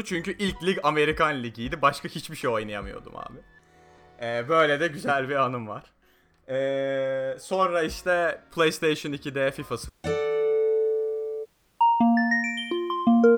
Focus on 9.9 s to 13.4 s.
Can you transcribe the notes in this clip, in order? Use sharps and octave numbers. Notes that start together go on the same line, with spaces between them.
A4 D5 F#5
A#5
A#3
A6
A#6
D7
G7
F4
C6
A#3
A#4